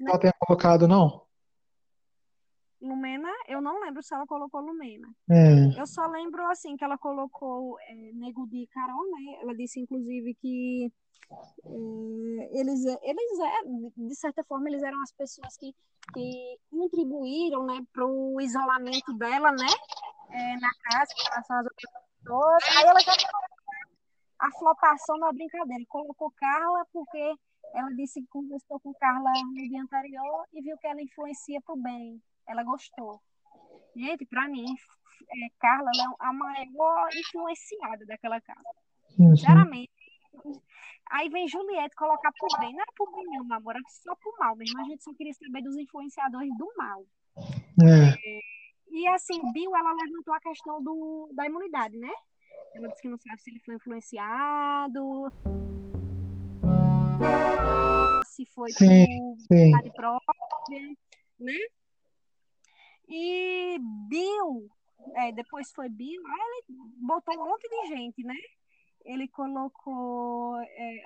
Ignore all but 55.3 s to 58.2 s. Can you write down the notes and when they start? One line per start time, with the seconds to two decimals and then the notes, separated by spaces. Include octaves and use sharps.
55.45 D#2 G3
55.94 F#2
56.63 D2 C#3 F3 F#3 G#3
57.20 B3 D4 D#4 F#4 A#4 C#5 D7
57.59 A#1 C3 D#3 E6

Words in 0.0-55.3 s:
né? Ela tem colocado, não? Lumena, eu não lembro se ela colocou Lumena. É. Eu só lembro, assim, que ela colocou é, Nego de Carol, né? Ela disse, inclusive, que é, eles, eles é, de certa forma, eles eram as pessoas que, que contribuíram, né, para o isolamento dela, né? É, na casa, com relação às outras pessoas. Aí ela já a flopação na brincadeira. Colocou Carla porque ela disse que conversou com Carla no dia anterior e viu que ela influencia para o bem. Ela gostou. Gente, para mim, é, Carla é a maior influenciada daquela casa. Uhum. Sinceramente. Aí vem Juliette colocar por bem. Não é por bem, não, amor, é só por mal mesmo. A gente só queria saber dos influenciadores do mal. É. É, e assim, Bill, ela levantou a questão do, da imunidade, né? Ela disse que não sabe se ele foi influenciado,